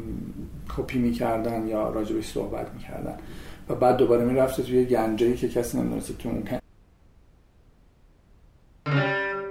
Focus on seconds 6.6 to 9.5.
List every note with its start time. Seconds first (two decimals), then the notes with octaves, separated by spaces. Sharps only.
8.86 D3
8.91 C#3
8.97 G3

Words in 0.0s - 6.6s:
کپی می‌کردن یا راجبش صحبت می‌کردن. و بعد دوباره می‌رفته توی گنجه که کسی نمی‌دونسته تو اون